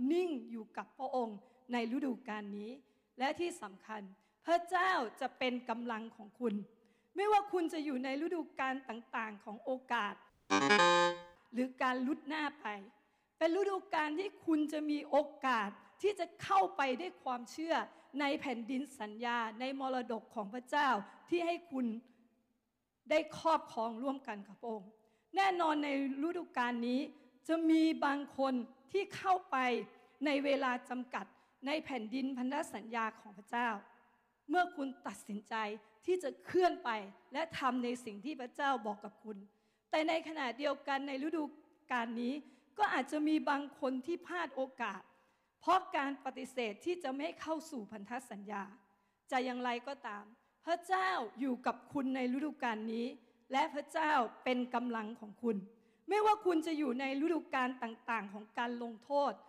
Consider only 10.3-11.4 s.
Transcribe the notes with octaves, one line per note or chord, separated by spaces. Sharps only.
G2
C#3
G#3
F3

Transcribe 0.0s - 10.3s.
นิ่งอยู่กับพระองค์ในฤดูกาลนี้และที่สำคัญพระเจ้าจะเป็นกำลังของคุณไม่ว่าคุณจะอยู่ในฤดูกาลต่างๆ ของโอกาส